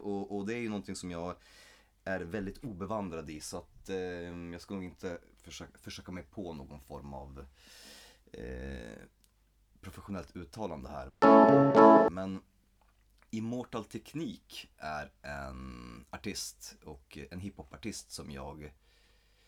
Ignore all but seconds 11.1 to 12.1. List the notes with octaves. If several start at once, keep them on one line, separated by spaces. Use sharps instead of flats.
A3 C#4 E4 A4
C#3
A3 C#4 E4 A4